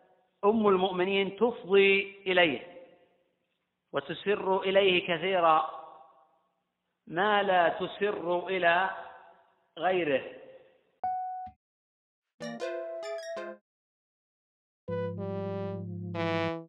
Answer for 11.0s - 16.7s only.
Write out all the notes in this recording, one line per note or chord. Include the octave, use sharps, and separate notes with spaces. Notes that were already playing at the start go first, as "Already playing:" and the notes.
F#5
E3 A#3 D5 A#6
F4 B4 C5 E5
G#4 A6 D7
G#6 A#6
G#3 F4 C5
G#2 F3 B4
G3
E3